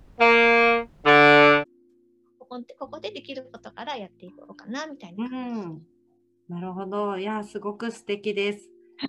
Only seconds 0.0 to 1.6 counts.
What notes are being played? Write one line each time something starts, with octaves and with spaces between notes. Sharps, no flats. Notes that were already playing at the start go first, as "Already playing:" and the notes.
A#3
D3